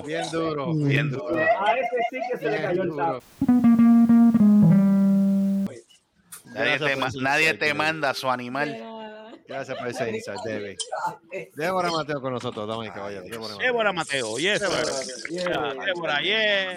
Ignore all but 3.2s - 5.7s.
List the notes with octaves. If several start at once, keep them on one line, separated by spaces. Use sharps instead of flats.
C#4
B3
A#3
A#3
A#3
A#3
G#3
E3
G3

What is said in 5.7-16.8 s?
tape. Nadie te, ma- nadie te manda su animal. Gracias por ese insight, David. Débora Mateo con nosotros, damas y caballeros. Débora Mateo. Débora Mateo, yes. sir. Débora, yes.